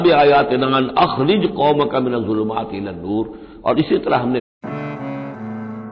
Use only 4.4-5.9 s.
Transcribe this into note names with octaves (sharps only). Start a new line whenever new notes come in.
C#2 B2 D3 A3
C#3
A2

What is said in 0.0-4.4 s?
भी आयात नान अखरिज कौम का मिनजुलमात नूर। और इसी तरह हमने